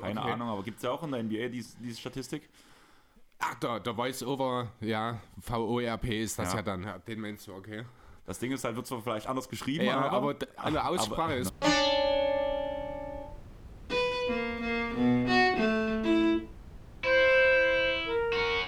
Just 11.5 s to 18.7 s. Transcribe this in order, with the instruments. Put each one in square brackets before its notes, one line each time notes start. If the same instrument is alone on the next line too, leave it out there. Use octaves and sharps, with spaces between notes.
[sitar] C#4 D4
[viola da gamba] B4
A#3
A#3
B2
F#4
A3
E4
[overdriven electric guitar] E4 [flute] C5
[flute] A#4
[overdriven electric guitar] C#4 F#4